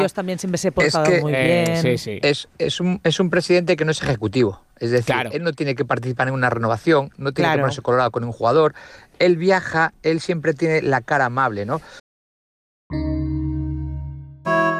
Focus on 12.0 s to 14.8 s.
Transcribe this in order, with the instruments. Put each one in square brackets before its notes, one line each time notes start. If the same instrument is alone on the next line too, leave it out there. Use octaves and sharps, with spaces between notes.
[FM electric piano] D2 C#3 D#4
[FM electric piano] E3 G#3 F#4 [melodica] E4 C#5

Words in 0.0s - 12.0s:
medios también siempre se ha Es portado que- muy Eh, bien. sí, sí. Es, es, un, es un presidente que no es ejecutivo. Es decir, Claro. él no tiene que participar en una renovación, no tiene Claro. que ponerse colorado con un jugador. Él viaja, él siempre tiene la cara amable, ¿no?